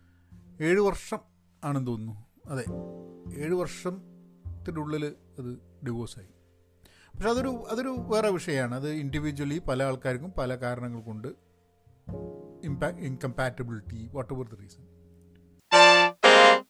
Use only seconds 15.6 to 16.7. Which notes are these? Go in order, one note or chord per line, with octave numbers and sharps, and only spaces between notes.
F3 D5 A5
G3 G#3 A#3 C4 D#5 F5